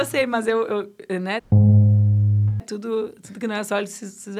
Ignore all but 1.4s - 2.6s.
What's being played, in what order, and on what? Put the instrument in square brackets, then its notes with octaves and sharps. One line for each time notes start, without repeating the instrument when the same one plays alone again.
[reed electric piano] G#2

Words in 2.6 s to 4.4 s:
tudo, tudo que não é sólido se,